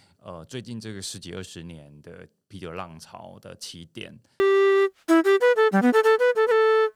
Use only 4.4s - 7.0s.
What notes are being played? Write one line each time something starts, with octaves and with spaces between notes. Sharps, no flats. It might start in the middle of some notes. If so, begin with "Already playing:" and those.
Already playing: G4
E4
G4
B4
A4
G3
B3
A4
A4
B4
A4
B4
A4